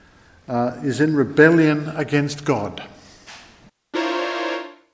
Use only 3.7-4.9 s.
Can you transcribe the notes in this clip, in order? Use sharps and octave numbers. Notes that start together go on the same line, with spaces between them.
D4 E4 F4 A#4 C5 C#5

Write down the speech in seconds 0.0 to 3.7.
uh, is in rebellion against God.